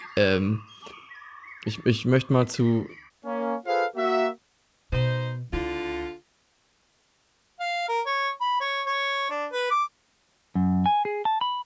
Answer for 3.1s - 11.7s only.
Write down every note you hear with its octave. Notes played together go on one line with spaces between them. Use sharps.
A#3 C#4
F4 G#4 A4 B4 C5 F5
A#3 F#4 E5
B2 D#4 C5
C#2 D3 E4 F4
F5
A#4
C#5
B5
C#5
C#5
D4
B4
D6
F#2
G#5
G#4
A5
B5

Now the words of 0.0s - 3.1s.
Ähm, ich, ich möchte mal zu